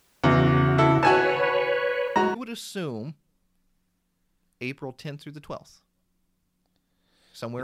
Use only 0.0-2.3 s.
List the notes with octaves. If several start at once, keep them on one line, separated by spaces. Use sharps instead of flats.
E2 C#3 F#4
E4 A4
F#4 B4 C#5 G#5 A5
G#3 F#4 A#5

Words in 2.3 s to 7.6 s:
would assume April 10th through the 12th. Somewhere